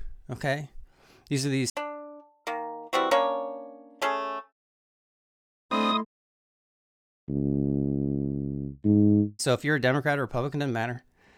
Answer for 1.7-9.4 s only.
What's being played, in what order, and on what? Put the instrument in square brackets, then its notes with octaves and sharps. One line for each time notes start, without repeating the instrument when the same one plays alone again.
[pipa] D4
D#3 A#3
E3 G3 C4 F#4
A#3 C#4 D4 C#5
A3 C#4 G#4 A4
[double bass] A3 [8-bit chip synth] C4 D4 [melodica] E4 D#5 C6 [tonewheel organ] D#6
[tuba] C#2
G#2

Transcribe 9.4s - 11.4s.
So if you're a Democrat or Republican, doesn't matter.